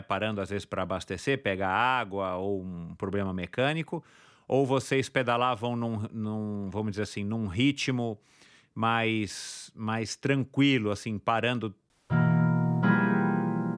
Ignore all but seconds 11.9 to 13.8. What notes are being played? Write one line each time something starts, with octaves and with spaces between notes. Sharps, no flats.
B2 E3 A#3
F3 G3 A#3 E4 G#4 B4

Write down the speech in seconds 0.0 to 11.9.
Parando às vezes para abastecer, pegar água ou um problema mecânico, ou vocês pedalavam num, num, vamos dizer assim, num ritmo mais, mais tranquilo, assim, parando